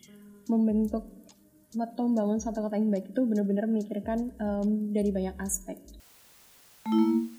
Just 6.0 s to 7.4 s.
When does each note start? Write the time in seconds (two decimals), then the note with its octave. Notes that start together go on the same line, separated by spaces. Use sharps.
6.86 A3
6.92 E4
6.99 A#3